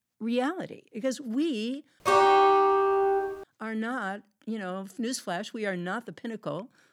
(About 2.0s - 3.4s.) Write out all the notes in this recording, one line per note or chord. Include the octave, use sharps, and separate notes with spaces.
D#4 F#4 G4